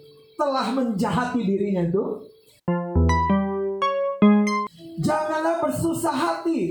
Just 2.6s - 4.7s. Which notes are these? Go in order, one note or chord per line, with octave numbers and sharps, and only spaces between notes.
F3
E2
B5
G3
C#5
G#3
C6